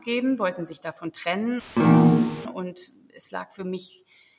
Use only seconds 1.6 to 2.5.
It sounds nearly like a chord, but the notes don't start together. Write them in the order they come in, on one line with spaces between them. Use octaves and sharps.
A#2 D#3 E2